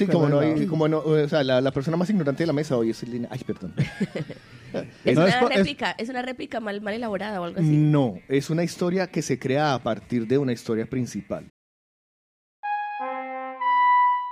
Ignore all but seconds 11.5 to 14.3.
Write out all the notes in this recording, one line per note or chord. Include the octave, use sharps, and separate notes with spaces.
G#5
C4
B5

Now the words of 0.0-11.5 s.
Sí, como no, hay- como no, o sea, la, la persona más ignorante de la mesa hoy es Lina. Ay, perdón. Es No, una es por- es- réplica, es, una réplica mal, mal elaborada o algo así. No, es una historia que se crea a partir de una historia principal.